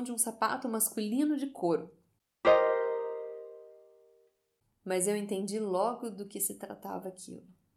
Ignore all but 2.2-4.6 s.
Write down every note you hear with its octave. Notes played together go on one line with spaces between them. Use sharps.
G4 A#4 C5 D#5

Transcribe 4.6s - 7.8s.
Mas eu entendi logo do que se tratava aquilo.